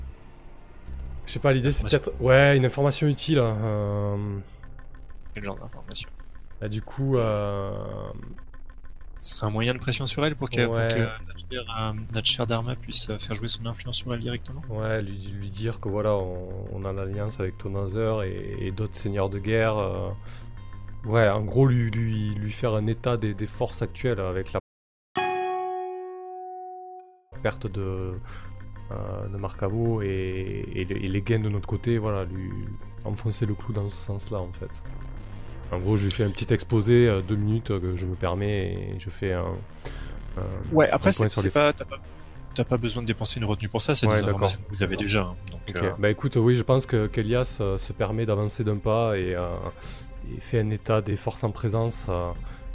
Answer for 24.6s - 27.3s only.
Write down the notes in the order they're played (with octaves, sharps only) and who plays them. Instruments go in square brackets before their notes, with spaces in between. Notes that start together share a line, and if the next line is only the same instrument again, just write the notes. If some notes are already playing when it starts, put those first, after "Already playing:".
[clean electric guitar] F#4 G#5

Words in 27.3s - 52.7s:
perte de, euh, de Marcavo et, et les, et les gains de notre côté, voilà, lui enfoncer le clou dans ce sens-là en fait. En gros, je lui fais un petit exposé, euh, deux minutes, euh, que je me permets et je fais un. un- Ouais, après, c'est les pas, t'as pas, besoin de dépenser une retenue pour ça, c'est Ouais, des informations que vous avez déjà. hein. Donc, euh, Bah écoute, oui, je pense que qu'Elias se permet d'avancer d'un pas et, et fait un état des forces en présence.